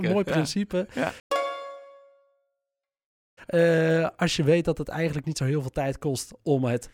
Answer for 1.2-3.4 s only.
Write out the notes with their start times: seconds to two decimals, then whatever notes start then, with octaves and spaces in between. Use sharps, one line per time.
1.31 C#5 F5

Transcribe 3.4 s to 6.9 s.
Eh, als je weet dat het eigenlijk niet zo heel veel tijd kost om het